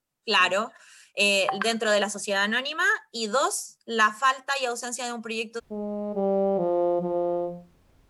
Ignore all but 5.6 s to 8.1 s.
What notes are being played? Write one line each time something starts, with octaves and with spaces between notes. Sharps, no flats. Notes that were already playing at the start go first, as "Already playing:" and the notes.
G#3
G3
F3
F3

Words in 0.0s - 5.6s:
Claro. eh, dentro de la sociedad anónima y dos, la falta y ausencia de un proyecto